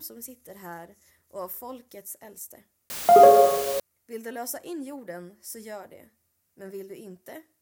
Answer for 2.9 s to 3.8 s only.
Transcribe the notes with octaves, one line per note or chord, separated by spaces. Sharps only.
F5
G#4
C#5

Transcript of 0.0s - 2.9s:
som sitter här och av folkets äldste.